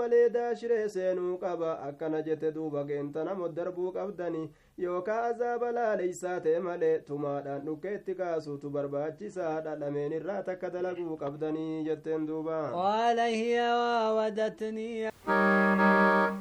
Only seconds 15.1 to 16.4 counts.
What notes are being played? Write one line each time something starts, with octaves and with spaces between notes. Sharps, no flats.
G3 D#4 G4 A#4 C#5
D#4 G4 A#4 C#5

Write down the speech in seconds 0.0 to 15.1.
malee daashiree seenuu qaba akkana jette duuba geenta namo darbuu qabdani yookaa azaaba laaleysaa ta'e malee tumaadhaan dhukkeetti kaasuutu barbaachisaadha lameen irraa takka dalaguu qabdanii jetteen duuba qaala hiya waawadatnii